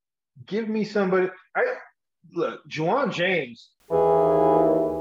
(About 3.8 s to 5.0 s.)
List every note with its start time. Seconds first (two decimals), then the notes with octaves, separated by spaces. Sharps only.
3.91 D#2 E3 G#4